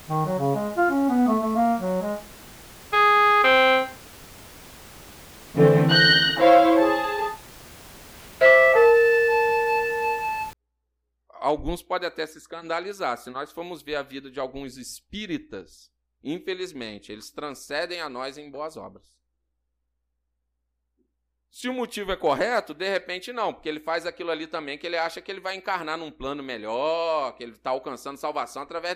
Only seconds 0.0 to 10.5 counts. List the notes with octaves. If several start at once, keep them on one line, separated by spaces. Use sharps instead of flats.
D#3
F#3
C#3
G#3
F4
C#4
B3
A3
A3
A#3
F#3
G#3
G#4
C4
D3 E3 A3 C4
F#6 G6 A#6
E4 C5 C#5 F5
G#4 A5
C5 E5 D6
A#4 A5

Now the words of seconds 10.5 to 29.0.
Alguns podem até se escandalizar. Se nós formos ver a vida de alguns espíritas, infelizmente, eles transcendem a nós em boas obras. Se o motivo é correto, de repente não, porque ele faz aquilo ali também que ele acha que ele vai encarnar num plano melhor, que ele está alcançando salvação através